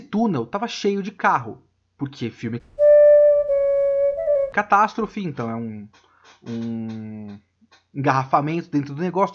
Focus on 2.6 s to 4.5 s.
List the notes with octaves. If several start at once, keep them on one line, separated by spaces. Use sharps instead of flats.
D5
C#5
E5
D5
C#5